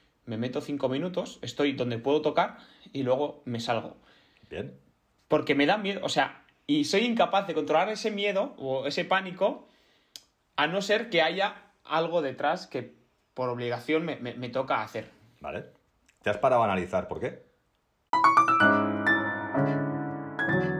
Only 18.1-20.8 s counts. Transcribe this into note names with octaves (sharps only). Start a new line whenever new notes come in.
B5
C#6
D6
E6
G#2 G#3 C#4 E4 F#6
A6
D3 G#3 C#4 E4
G#6
E2 D3 F#3 A6